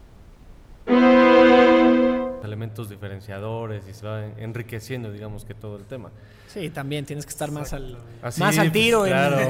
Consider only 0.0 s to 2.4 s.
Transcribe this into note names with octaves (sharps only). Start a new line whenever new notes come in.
B3 E4 C5